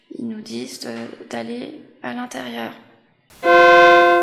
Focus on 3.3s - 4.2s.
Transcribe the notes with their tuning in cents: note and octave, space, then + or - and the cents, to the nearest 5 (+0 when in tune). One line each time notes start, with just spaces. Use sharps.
F4 +0 C5 -30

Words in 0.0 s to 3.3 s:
Ils nous disent d'aller à l'intérieur.